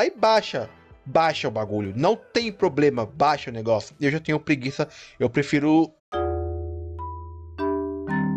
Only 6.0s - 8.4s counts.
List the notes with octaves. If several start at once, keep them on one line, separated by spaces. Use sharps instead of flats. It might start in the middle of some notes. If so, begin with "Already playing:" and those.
E2 F4 G#4 D5 F#5 D#6
B5
D4 G4 E5 B5
D#3 G3 C4 A#5 A6